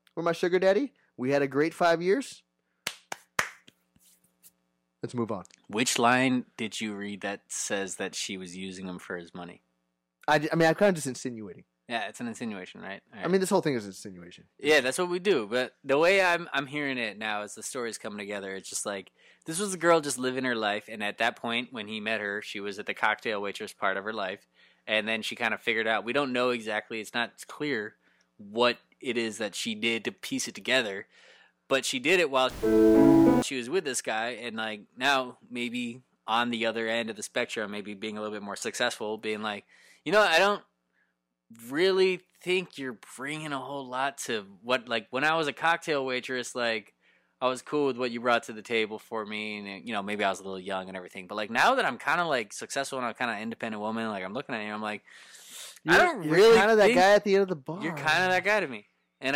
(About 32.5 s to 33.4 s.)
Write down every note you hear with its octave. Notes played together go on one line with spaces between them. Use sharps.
A3 E4
C#3
B3